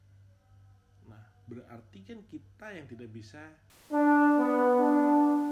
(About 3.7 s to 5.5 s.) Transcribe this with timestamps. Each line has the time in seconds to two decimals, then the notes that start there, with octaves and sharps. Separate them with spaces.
3.92 D4
4.38 B3
4.79 D4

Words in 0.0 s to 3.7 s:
Nah berarti kan kita yang tidak bisa